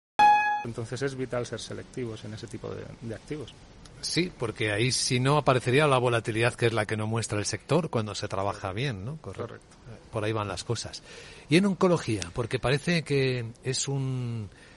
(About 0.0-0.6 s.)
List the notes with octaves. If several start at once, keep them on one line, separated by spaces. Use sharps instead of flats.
G#5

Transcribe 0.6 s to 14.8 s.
Entonces es vital ser selectivos en ese tipo de, activos. Sí, porque ahí si no aparecería la volatilidad que es la que no muestra el sector cuando se trabaja bien, ¿no? Correcto. Por ahí van las cosas. Y en oncología, porque parece que es un